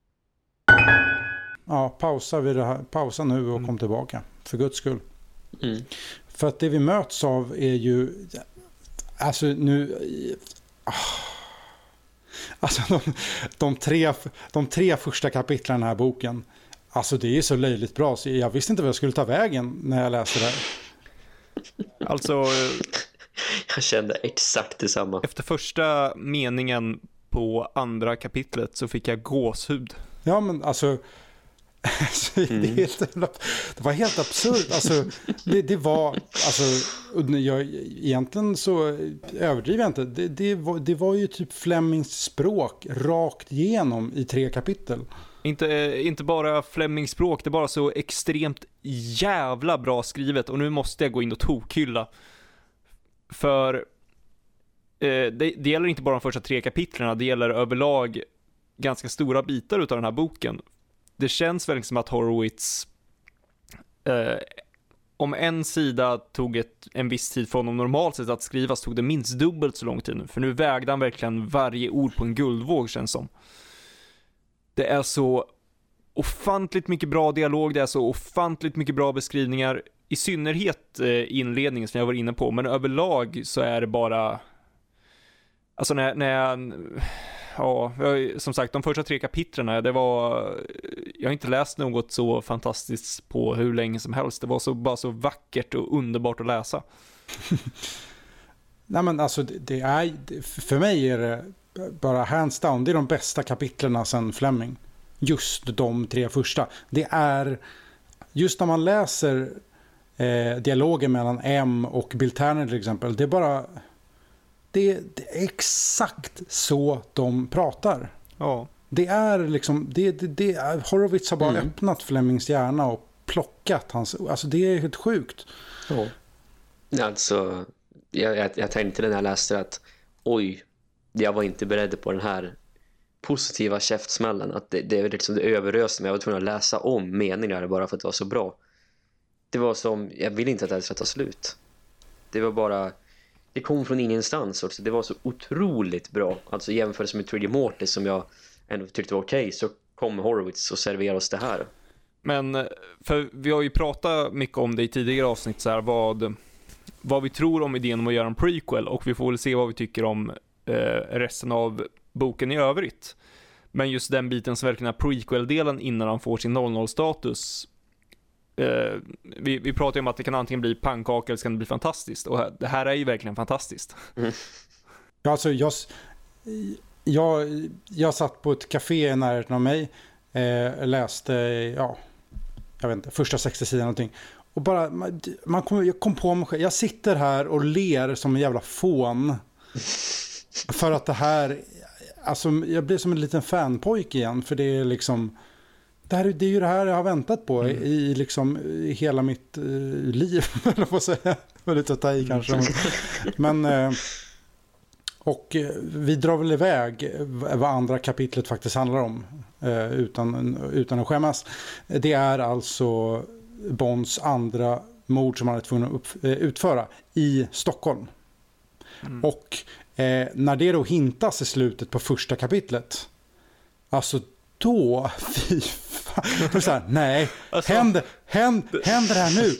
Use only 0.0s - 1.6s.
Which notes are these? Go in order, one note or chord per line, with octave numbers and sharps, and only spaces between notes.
F#6
D#7
G#6